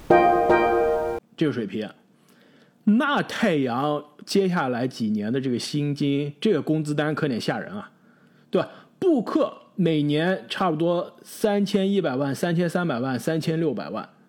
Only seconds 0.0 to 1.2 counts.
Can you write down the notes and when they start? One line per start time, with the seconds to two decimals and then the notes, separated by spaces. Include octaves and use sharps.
0.10 F4 A#4 D#5 G5
0.49 F4 A#4 D#5 G5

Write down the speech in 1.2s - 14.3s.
这个水平。那太阳接下来几年的这个薪金，这个工资单可点吓人啊，对吧？布克每年差不多三千一百万、三千三百万、三千六百万，